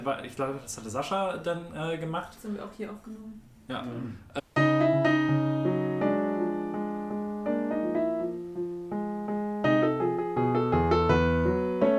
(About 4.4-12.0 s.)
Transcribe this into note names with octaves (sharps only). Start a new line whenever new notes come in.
C#3 D#4 D#5
E4 E5
C#3
D#4 D#5
C#3
F#3
G#3 D4 D5
F3
G#3
G#3
A#3 D4 D5
D#4 D#5
F3
E4 E5
F3
F3
G#3
G#3
C3 D#4 D#5
A4
F3 G#4
G#4
B2 G#4
A4
E2 G#4
A4
E2 B3 B4
F#3
A3 C#4 C#5